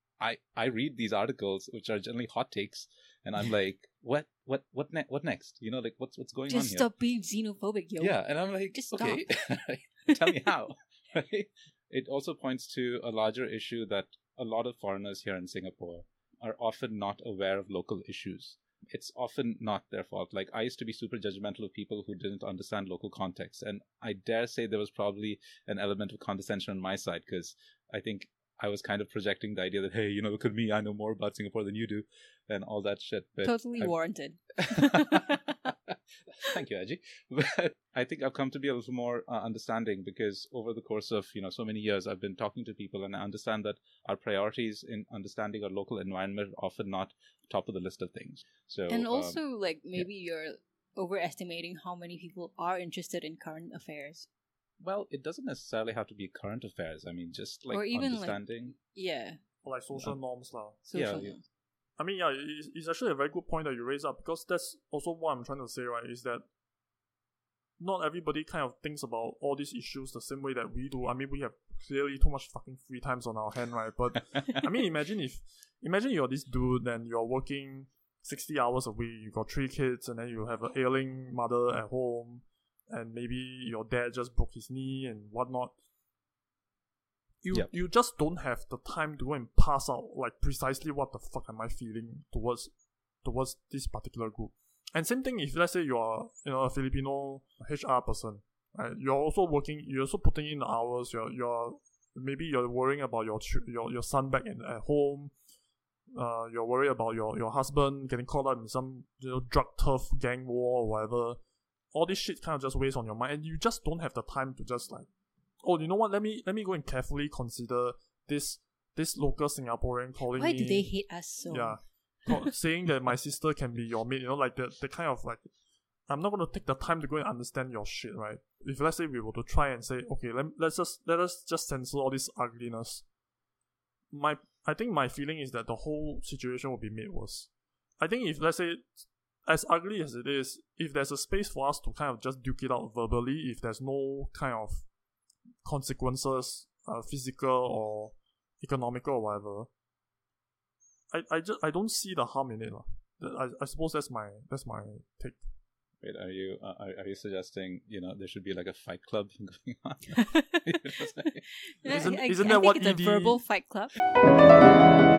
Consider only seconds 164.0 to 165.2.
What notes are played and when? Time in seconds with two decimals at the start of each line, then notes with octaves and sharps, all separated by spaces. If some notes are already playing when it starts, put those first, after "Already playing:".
Already playing: F#5
164.15 B4
164.23 C#3 E3 G#3 C#5
164.39 D5
164.49 E5
164.61 C#3 E3 G#3 F#5
164.80 F#5
164.98 E3 G#3 F#5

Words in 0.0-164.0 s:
I I read these articles which are generally hot takes, and I'm like, what what what ne- what next? You know, like what's what's going Just on here? stop being xenophobic, yo. Yeah, and I'm like, Just okay, tell me how. Right? It also points to a larger issue that a lot of foreigners here in Singapore are often not aware of local issues. It's often not their fault. Like, I used to be super judgmental of people who didn't understand local context. And I dare say there was probably an element of condescension on my side because I think I was kind of projecting the idea that, hey, you know, look at me, I know more about Singapore than you do, and all that shit. But Totally I- warranted. Thank you, Aji. But I think I've come to be a little more uh, understanding because over the course of you know so many years, I've been talking to people, and I understand that our priorities in understanding our local environment are often not top of the list of things. So and um, also, like, maybe you're overestimating how many people are interested in current affairs. Well, it doesn't necessarily have to be current affairs. I mean, just like Or even, like- understanding. Yeah. Or like social norms lah. Social yeah. norms. I mean, yeah, it's, it's actually a very good point that you raise up because that's also what I'm trying to say, right? Is that not everybody kind of thinks about all these issues the same way that we do. I mean, we have clearly too much fucking free times on our hand, right? But I mean, imagine if, imagine you're this dude and you're working 60 hours a week, you got three kids, and then you have an ailing mother at home, and maybe your dad just broke his knee and whatnot. You, Yep. you just don't have the time to go and pass out like precisely what the fuck am I feeling towards towards this particular group. And same thing if let's say you're you know a Filipino HR person, right? You're also working. You're also putting in the hours. You're you're maybe you're worrying about your your your son back in at home. Uh, you're worried about your your husband getting caught up in some you know drug turf gang war or whatever. All this shit kind of just weighs on your mind, and you just don't have the time to just like, oh, you know what? Let me let me go and carefully consider this this local Singaporean calling Why me. do they hate us so? Yeah. Saying that my sister can be your mate, you know, like the, the kind of like, I'm not going to take the time to go and understand your shit, right? If let's say we were to try and say, okay, let, let's just, let us just censor all this ugliness. My, I think my feeling is that the whole situation will be made worse. I think if, let's say, as ugly as it is, if there's a space for us to kind of just duke it out verbally, if there's no kind of consequences, uh, physical or economical or whatever, I, I just I don't see the harm in it. lah. I, I suppose that's my that's my take. Wait, are you uh, are, are you suggesting you know there should be like a fight club going on? Isn't- isn't I that think what it's a ED verbal fight club.